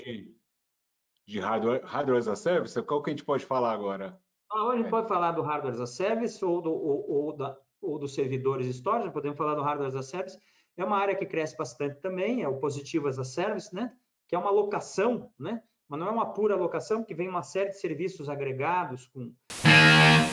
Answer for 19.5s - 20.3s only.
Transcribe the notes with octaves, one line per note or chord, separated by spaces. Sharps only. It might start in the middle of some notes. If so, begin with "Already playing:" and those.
D#2 A#3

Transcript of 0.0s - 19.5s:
de, de hardware, hardware as a service, qual que a gente pode falar agora? Ah, a gente é. pode falar do hardware as a service ou, do, ou, ou, da, ou dos servidores storage, podemos falar do hardware as a service. É uma área que cresce bastante também, é o positivo as a service, né? Que é uma locação, né? Mas não é uma pura locação, que vem uma série de serviços agregados com